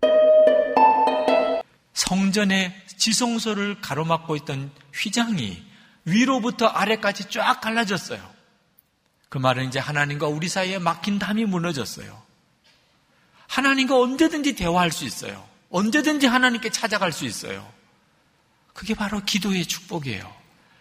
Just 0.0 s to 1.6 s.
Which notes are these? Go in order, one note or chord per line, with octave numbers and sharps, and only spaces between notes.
D#5
D5
A5
D#5
E5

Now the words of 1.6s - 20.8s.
성전의 지성소를 가로막고 있던 휘장이 위로부터 아래까지 쫙 갈라졌어요. 그 말은 이제 하나님과 우리 사이에 막힌 담이 무너졌어요. 하나님과 언제든지 대화할 수 있어요. 언제든지 하나님께 찾아갈 수 있어요. 그게 바로 기도의 축복이에요.